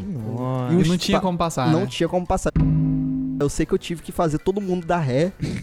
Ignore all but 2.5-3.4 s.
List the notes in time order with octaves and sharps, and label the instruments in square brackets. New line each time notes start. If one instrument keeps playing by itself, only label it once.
[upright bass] D#3 C4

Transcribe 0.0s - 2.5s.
Nossa. E os não tinha como passar. não né? tinha como passar.